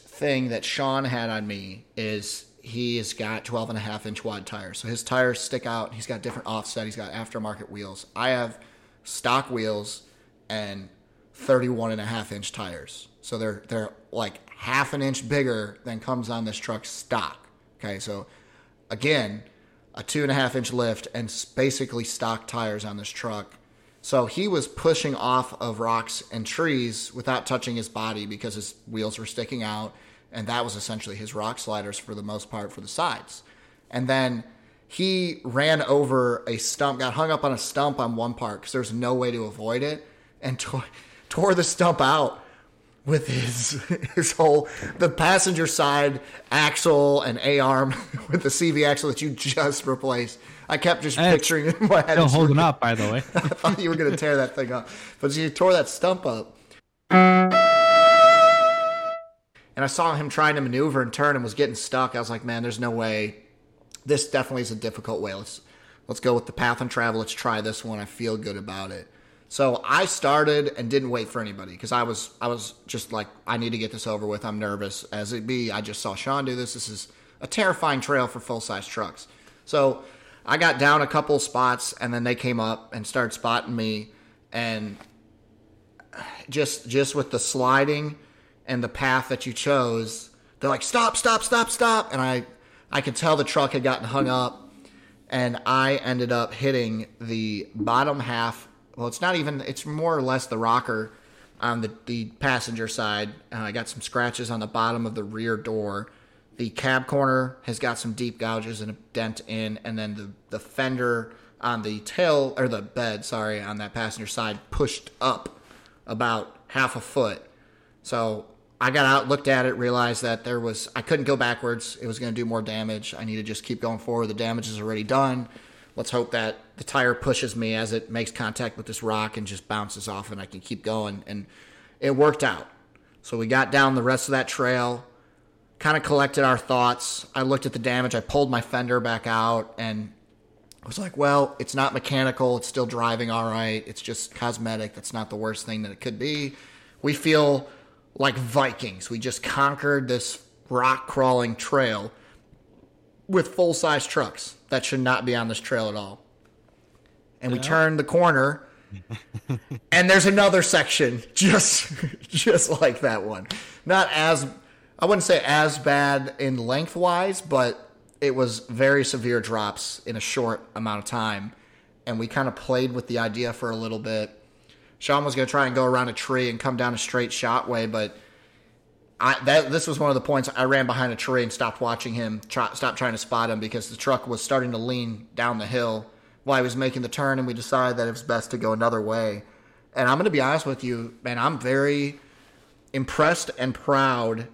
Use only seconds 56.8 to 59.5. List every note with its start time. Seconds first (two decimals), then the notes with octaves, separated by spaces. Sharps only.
57.11 F#3
57.52 E5